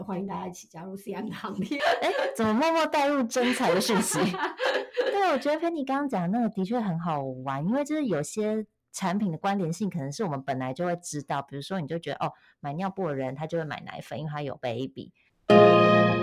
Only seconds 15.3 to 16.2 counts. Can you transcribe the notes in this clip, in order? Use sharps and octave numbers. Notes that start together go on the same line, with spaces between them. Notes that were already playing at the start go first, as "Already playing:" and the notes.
A#2 F3 G#3 F4 D#5 G#5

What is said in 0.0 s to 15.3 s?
欢迎大家一起加入 CRM 的行列。哎，怎么默默带入真才的讯息？对，我觉得 Penny 刚刚讲的那个的确很好玩，因为就是有些。产品的关联性可能是我们本来就会知道，比如说你就觉得哦，买尿布的人他就会买奶粉，因为他有 baby，